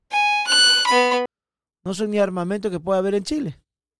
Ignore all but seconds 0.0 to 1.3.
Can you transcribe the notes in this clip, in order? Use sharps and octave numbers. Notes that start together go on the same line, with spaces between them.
G#5
F#6
B3 B5